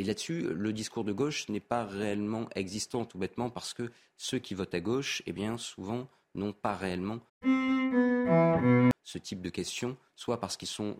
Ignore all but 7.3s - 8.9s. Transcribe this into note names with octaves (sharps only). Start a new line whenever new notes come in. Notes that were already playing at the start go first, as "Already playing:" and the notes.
C4
B3
E3
B2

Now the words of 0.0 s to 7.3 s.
là-dessus, le discours de gauche n'est pas réellement existant, tout bêtement, parce que ceux qui votent à gauche, eh bien, souvent, n'ont pas réellement